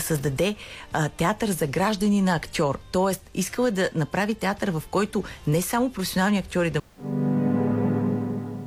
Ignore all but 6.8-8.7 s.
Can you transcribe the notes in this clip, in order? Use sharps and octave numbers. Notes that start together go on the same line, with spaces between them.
A2 D3 F3 G3 G#3 B3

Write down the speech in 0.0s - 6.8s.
създаде а, театър за граждани на актьор. Тоест, искал е да направи театър, в който не само професионални актьори да